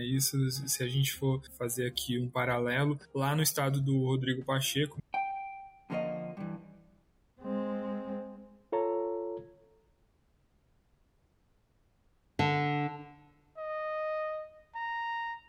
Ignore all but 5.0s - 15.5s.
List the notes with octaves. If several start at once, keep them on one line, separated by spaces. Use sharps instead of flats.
G5
F2 D3 F3 A#3 F#4 D#5
G2 E3
G#3 C4
F4 A4 C#5 A#5
D3
D#5
A#5